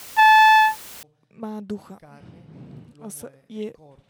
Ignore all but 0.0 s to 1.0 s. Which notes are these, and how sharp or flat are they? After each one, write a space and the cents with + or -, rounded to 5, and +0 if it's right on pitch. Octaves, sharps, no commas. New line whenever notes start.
A5 -20